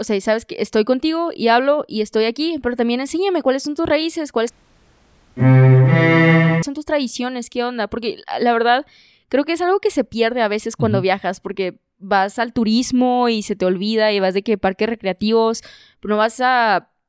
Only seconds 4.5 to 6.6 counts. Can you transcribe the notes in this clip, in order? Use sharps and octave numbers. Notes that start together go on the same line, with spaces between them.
C3
E3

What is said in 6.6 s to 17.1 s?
son tus tradiciones, qué onda. Porque la, verdad, creo que es algo que se pierde a veces cuando viajas, porque vas al turismo y se te olvida y vas de que parques recreativos, pero no vas a